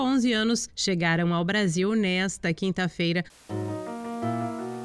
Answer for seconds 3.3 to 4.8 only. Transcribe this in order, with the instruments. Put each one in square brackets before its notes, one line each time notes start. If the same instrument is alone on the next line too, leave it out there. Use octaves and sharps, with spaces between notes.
[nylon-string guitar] G#2 [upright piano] F#3
[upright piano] D#4
A#3
A#3
[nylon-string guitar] A#2 [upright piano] E4
[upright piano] A#3
B2